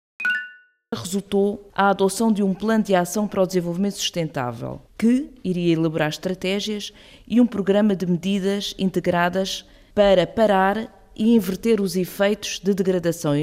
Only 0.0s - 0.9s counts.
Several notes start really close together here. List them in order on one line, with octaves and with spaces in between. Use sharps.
D#7 F#6 F7 A6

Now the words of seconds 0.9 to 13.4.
resultou a adoção de um plano de ação para o desenvolvimento sustentável, que iria elaborar estratégias e um programa de medidas integradas para parar e inverter os efeitos de degradação